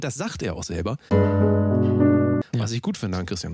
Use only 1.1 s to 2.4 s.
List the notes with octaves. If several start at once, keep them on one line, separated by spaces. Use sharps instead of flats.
G2 G#3
G#3
B2
D4